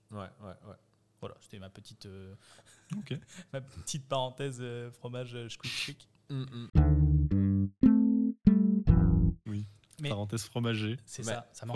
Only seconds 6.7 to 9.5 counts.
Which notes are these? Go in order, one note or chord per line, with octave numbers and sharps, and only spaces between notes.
D2 D3 D#3
G2
A3 C4
G3 A3
D#1 G#1 F#2 E3